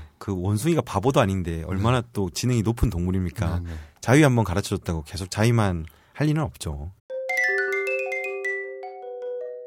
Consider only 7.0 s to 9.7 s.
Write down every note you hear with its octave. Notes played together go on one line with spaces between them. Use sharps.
C5
F#5 C7
B6
G4 A6
F#6
G4 C7
C5 E7
D#7
F#5
C7
G4 D#7
G4 B6
C5
F#5
B4
B4
D#5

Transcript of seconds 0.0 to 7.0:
그 원숭이가 바보도 아닌데 얼마나 또 지능이 높은 동물입니까? 네, 네. 자위 한번 가르쳐 줬다고 계속 자위만 할 리는 없죠.